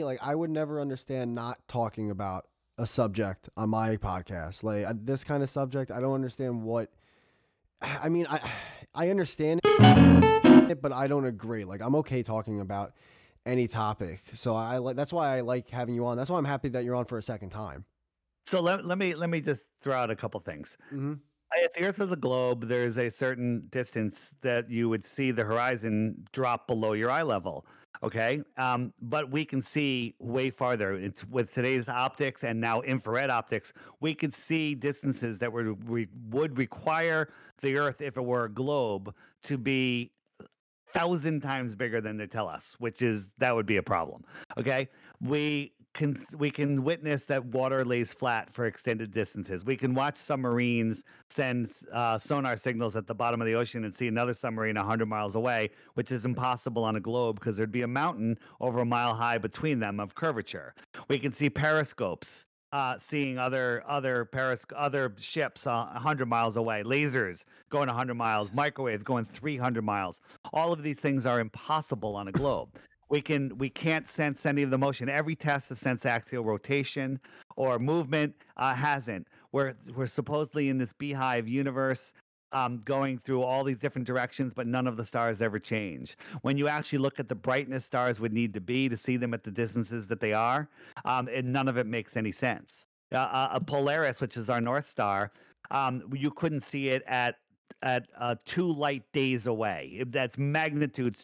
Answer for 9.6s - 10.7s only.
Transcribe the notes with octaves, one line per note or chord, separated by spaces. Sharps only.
G#4 A4
A#2 G#3 C#4 F#5
F2 C3 A#3 C#4
A4
B3 C4 D#4 F4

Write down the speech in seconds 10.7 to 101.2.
it, but I don't agree. Like, I'm okay talking about any topic. So I like that's why I like having you on. That's why I'm happy that you're on for a second time. So let, let me let me just throw out a couple things. Mm-hmm. At the Earth of a globe, there's a certain distance that you would see the horizon drop below your eye level. Okay, um, but we can see way farther. It's with today's optics and now infrared optics, we could see distances that would we would require the Earth, if it were a globe, to be thousand times bigger than they tell us, which is that would be a problem. Okay, we can we can witness that water lays flat for extended distances. We can watch submarines send uh, sonar signals at the bottom of the ocean and see another submarine hundred miles away, which is impossible on a globe because there'd be a mountain over a mile high between them of curvature. We can see periscopes uh, seeing other other Paris other ships uh, 100 miles away, lasers going 100 miles, microwaves going 300 miles. All of these things are impossible on a globe. We can we can't sense any of the motion. Every test to sense axial rotation or movement uh, hasn't. We're we're supposedly in this beehive universe um, going through all these different directions, but none of the stars ever change. When you actually look at the brightness stars would need to be to see them at the distances that they are, um, and none of it makes any sense. Uh, uh, a Polaris, which is our North Star, um, you couldn't see it at at uh, two light days away. That's magnitudes